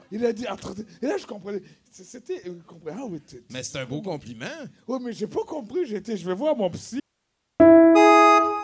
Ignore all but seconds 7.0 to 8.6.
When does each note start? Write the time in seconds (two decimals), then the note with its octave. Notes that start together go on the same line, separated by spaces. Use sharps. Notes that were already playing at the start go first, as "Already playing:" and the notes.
7.60 E4
7.95 G#4 D#6